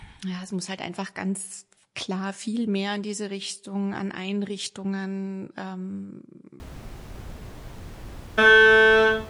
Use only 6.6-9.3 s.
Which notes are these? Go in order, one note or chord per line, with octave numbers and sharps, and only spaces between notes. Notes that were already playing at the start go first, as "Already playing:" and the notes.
A3